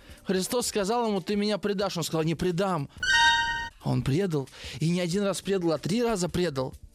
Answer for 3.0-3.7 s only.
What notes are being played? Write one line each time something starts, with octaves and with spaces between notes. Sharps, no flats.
A#5 F#6 G6 A#6